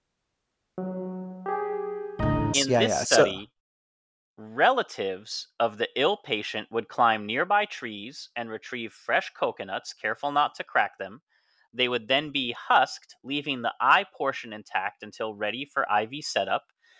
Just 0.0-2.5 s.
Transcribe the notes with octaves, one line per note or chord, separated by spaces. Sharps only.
F#3
G4 G#4
A1 A2 D3 D#5 A#5